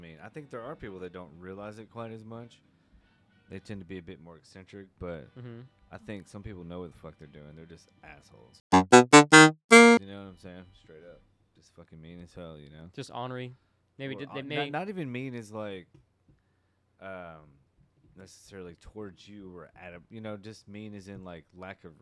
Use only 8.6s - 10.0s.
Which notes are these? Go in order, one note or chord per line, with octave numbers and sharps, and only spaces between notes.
F#2
B2
D3
D#3
A#3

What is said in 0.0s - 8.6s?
mean. I think there are people that don't realize it quite as much. They tend to be a bit more eccentric, but. Mm-hmm. I think some people know what the fuck they're doing. They're just assholes.